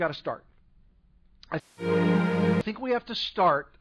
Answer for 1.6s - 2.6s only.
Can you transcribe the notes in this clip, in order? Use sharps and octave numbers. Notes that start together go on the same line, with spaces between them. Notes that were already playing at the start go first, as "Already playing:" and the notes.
G2 F3 G#3 A#4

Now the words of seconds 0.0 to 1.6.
got to start. I